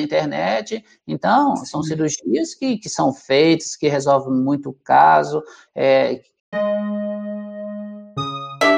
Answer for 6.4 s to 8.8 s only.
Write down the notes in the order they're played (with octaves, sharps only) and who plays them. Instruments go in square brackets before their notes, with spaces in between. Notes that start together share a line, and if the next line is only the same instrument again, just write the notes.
[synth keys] G#3 D#5
C#3 D#6
[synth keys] D4 G4 [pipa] E5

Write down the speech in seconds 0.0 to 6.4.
internet. Então, são cirurgias que, que são feitas, que resolvem muito o caso, é,